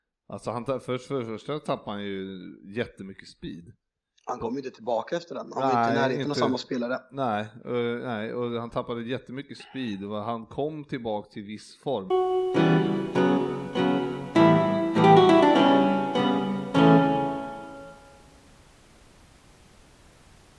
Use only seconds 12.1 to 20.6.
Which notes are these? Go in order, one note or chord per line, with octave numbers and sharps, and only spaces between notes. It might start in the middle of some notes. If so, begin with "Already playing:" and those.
Already playing: F#4
C#3 E3 G3 B3
C#3 F#3 B3
C#3 F#3 B3
A2 E3 G3 B3 E4
A2 E3 G3 B3
G4
F#4
E4
D4
C#3 G3 B3 C#4
C#3 G3 B3
E2 C#3 E3 A3 C#4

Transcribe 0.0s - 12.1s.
alltså han, först för det första tappade han ju jättemycket speed. Han kom ju inte tillbaka efter den, han nej, var inte i närheten av samma spelare. Nej, uh, nej, och han tappade jättemycket speed och han kom tillbaka till viss form,